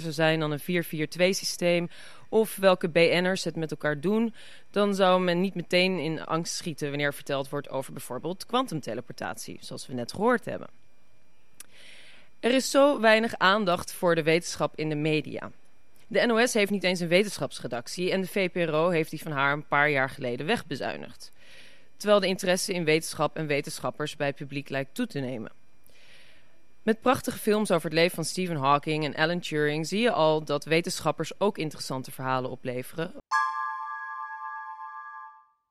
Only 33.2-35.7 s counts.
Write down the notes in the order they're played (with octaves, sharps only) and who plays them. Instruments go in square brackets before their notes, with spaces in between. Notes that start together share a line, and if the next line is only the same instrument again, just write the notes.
[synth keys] A5 C6 D6 G#6